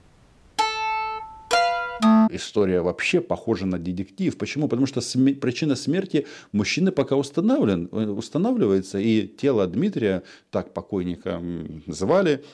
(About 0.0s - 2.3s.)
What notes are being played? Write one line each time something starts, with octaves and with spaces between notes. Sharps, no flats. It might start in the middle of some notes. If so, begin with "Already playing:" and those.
A4
B4 F5
A3 D#6